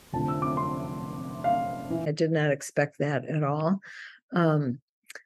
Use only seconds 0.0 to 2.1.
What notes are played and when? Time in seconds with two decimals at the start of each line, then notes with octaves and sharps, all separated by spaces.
0.13 F1 F2 D3 F3 A5
0.28 E6
0.42 D6
0.57 C6
1.44 F5
1.90 E3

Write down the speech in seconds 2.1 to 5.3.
I did not expect that at all. Um,